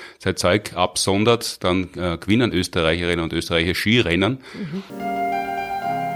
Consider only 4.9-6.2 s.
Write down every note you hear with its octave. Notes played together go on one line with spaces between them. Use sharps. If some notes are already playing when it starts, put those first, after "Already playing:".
Already playing: C#3 G3 A#3
F5
F5
G5
F5
G5
G5
C3 E3 G#3 F5